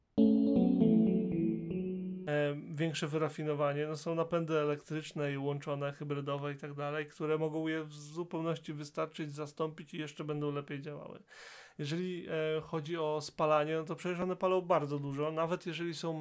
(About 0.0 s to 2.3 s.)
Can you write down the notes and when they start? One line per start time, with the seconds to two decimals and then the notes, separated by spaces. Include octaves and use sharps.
0.18 A3 C#4
0.47 C#4
0.56 F#3 B3
0.81 E3 A3
1.07 F#3
1.32 E3
1.71 F#3